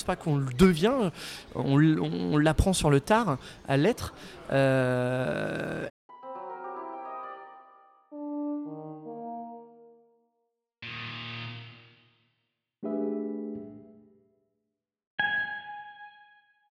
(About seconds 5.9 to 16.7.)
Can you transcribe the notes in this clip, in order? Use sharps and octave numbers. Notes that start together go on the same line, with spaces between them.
B5
C4
F#3
A#4
G4
E4
G5
D#5
D5
D4
D#3
A#3
A#2 D#3
A3 D4 G4 G#4 B4 E5
G#5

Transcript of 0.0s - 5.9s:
pas qu'on le devient, on, l'apprend sur le tard à l'être. Euh,